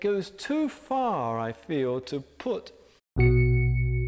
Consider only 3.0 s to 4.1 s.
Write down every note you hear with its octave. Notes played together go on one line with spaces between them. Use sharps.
A#1 B2 F#4 C#7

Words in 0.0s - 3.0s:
goes too far, I feel, to put